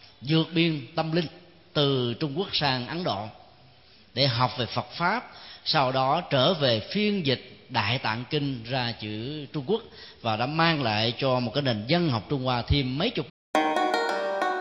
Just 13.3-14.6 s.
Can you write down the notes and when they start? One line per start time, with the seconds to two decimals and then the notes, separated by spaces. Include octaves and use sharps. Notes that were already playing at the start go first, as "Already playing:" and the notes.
13.55 D#3
13.76 F#4
13.94 A#4
14.09 G3
14.42 F#4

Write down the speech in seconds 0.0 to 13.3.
vượt biên tâm linh từ trung quốc sang ấn độ để học về phật pháp sau đó trở về phiên dịch đại tạng kinh ra chữ trung quốc và đã mang lại cho một cái nền dân học trung hoa thêm mấy chục